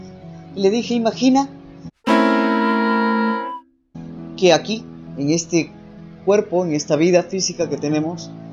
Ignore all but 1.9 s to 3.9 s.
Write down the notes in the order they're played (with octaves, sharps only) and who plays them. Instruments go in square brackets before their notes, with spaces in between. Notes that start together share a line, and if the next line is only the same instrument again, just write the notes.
[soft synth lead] A3 [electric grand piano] C4 C#4 E4 [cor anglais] A#4 [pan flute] B5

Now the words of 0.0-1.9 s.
le dije, imagina